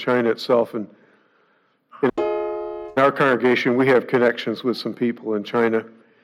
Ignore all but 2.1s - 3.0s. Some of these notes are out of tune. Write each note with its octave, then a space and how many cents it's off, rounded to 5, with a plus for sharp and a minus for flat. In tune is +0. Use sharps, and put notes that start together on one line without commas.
F4 +0 G#4 +30 D#5 +0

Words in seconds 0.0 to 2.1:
China itself. And in